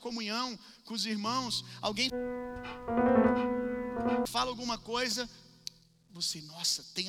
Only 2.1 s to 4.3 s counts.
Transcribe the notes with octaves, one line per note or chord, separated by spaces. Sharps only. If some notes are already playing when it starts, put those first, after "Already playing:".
Already playing: B3
A#3
B3
C4
A3
B3
A#3
B3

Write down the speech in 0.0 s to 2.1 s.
comunhão com os irmãos, alguém